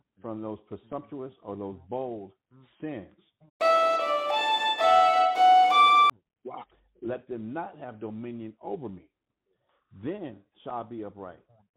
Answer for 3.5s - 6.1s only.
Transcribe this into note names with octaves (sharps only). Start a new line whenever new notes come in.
E5
D5
A5
E5 F#5
F#5
D6